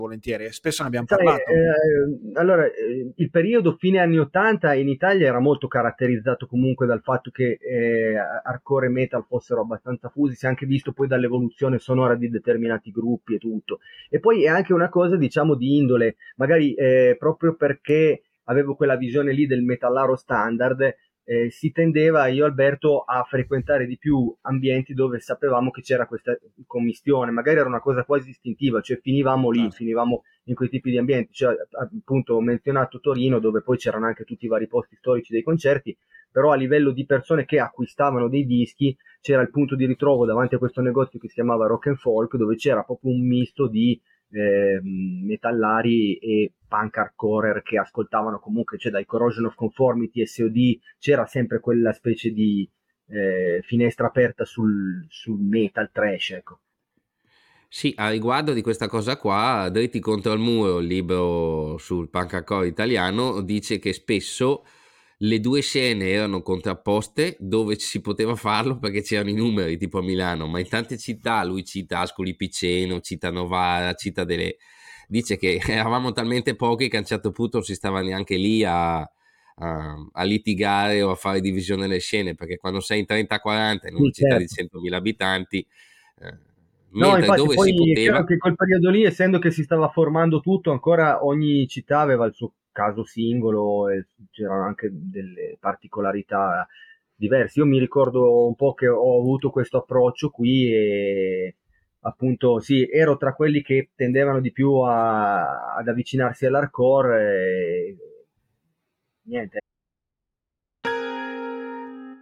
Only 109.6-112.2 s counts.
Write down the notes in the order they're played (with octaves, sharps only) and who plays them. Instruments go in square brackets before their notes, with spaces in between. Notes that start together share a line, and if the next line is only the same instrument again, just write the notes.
[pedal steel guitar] C4 G#4 F#6 [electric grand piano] A#4 G#6